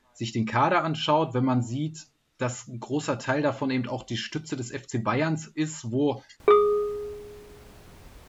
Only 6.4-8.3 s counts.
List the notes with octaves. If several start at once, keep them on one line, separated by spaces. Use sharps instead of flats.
G#4 D#6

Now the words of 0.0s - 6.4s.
sich den Kader anschaut, wenn man sieht, dass ein großer Teil davon eben auch die Stütze des FC Bayerns ist, wo